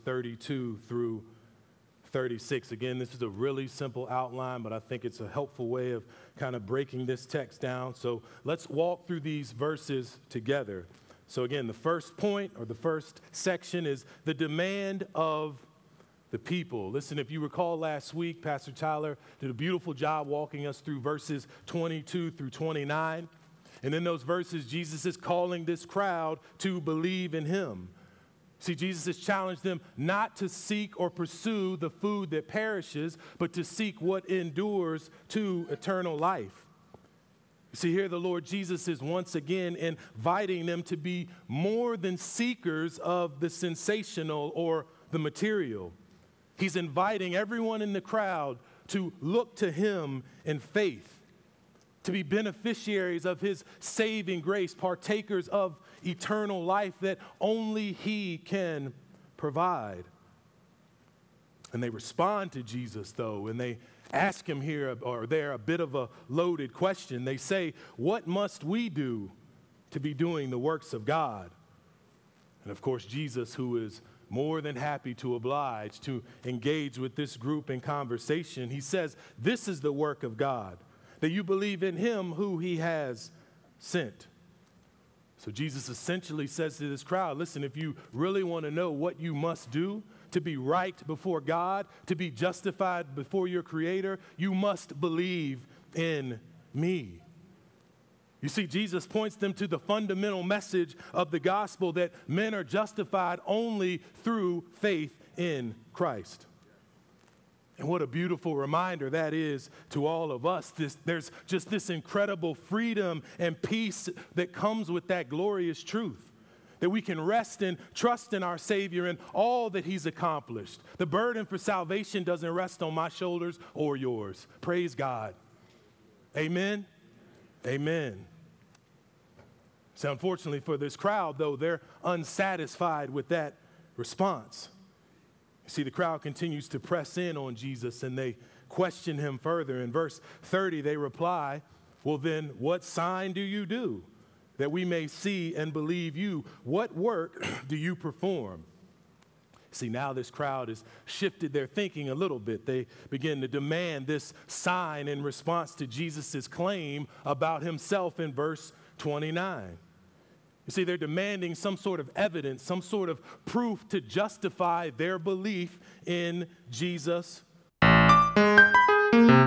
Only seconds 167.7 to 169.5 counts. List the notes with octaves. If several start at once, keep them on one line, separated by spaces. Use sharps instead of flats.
A1
D6
G#3
G6
B5
G#4
A#3
C3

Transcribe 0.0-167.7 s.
32 through 36. Again, this is a really simple outline, but I think it's a helpful way of kind of breaking this text down. So let's walk through these verses together. So, again, the first point or the first section is the demand of the people. Listen, if you recall last week, Pastor Tyler did a beautiful job walking us through verses 22 through 29. And in those verses, Jesus is calling this crowd to believe in him. See, Jesus has challenged them not to seek or pursue the food that perishes, but to seek what endures to eternal life. See, here the Lord Jesus is once again inviting them to be more than seekers of the sensational or the material. He's inviting everyone in the crowd to look to Him in faith, to be beneficiaries of His saving grace, partakers of eternal life that only He can provide. And they respond to Jesus, though, and they ask him here or there a bit of a loaded question. They say, What must we do to be doing the works of God? And of course, Jesus, who is more than happy to oblige, to engage with this group in conversation, he says, This is the work of God, that you believe in him who he has sent. So Jesus essentially says to this crowd listen, if you really want to know what you must do to be right before God, to be justified before your Creator, you must believe in me. You see, Jesus points them to the fundamental message of the gospel that men are justified only through faith in Christ. And what a beautiful reminder that is to all of us. This, there's just this incredible freedom and peace that comes with that glorious truth. That we can rest and trust in our Savior and all that He's accomplished. The burden for salvation doesn't rest on my shoulders or yours. Praise God. Amen. Amen. So, unfortunately for this crowd, though, they're unsatisfied with that response. See, the crowd continues to press in on Jesus and they question him further. In verse 30, they reply, Well, then, what sign do you do that we may see and believe you? What work do you perform? See, now this crowd has shifted their thinking a little bit. They begin to demand this sign in response to Jesus' claim about himself in verse 29. You see, they're demanding some sort of evidence, some sort of proof to justify their belief in Jesus